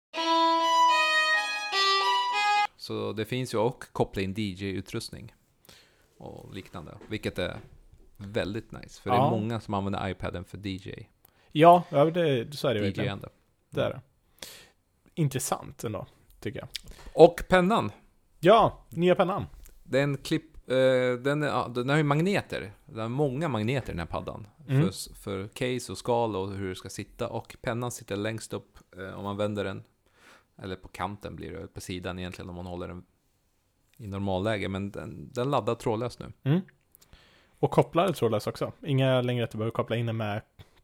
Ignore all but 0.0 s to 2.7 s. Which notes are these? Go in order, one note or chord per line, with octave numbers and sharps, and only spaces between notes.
E4
B5
D#5
G#5
G4
B5
G#4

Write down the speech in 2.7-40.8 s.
Så det finns ju och koppla in DJ-utrustning och liknande, vilket är väldigt nice. För det Ja. är många som använder iPaden för DJ, Ja, det, så är det verkligen. Det är det. Intressant ändå, tycker jag. Och pennan, Ja, nya pennan. den klipp, eh, den, ja, den har ju magneter. Den har många magneter den här paddan. Mm. För, för case och skal och hur det ska sitta. Och pennan sitter längst upp eh, om man vänder den. Eller på kanten blir det, på sidan egentligen om man håller den i normalläge. Men den, den laddar trådlöst nu. Mm. Och kopplar trådlös också. Inga längre att du behöver koppla in den med,